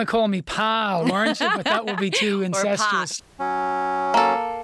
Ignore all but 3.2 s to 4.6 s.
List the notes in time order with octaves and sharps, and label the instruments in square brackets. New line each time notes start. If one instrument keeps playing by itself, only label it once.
[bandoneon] F#3 C#4
[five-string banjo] A#3 A4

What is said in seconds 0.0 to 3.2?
to call me pal, weren't you? But that would be too incestuous